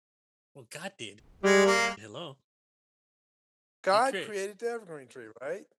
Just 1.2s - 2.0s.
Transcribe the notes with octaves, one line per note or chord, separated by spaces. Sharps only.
G3 G#3
A#3